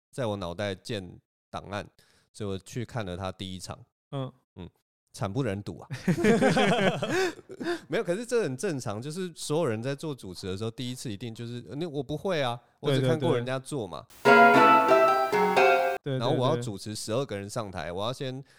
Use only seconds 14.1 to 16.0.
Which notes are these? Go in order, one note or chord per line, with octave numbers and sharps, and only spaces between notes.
A#3 G#4 B4 C#5 F5
A3 C#4 E4 B4 E5 A5
G4 E5
G5
F#3 G#4
G4 C5 F5 F#5 G#5